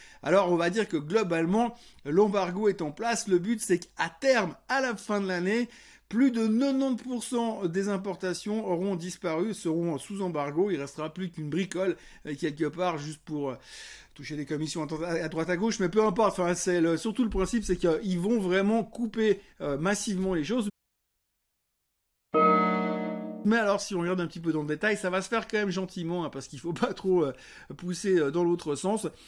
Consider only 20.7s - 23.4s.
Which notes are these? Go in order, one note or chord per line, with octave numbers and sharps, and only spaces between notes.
F#3 A3 D4 D#4 A#4